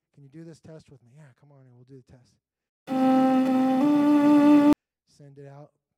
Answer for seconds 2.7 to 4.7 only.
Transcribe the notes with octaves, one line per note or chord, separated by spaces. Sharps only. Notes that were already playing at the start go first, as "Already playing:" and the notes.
C4
C4
D4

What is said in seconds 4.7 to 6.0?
Send it out.